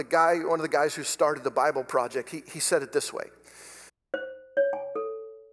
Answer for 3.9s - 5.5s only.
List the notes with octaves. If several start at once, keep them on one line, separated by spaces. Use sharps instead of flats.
C5
C#5
G#5
A4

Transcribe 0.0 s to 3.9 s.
guy, one of the guys who started the Bible Project, he, he said it this way.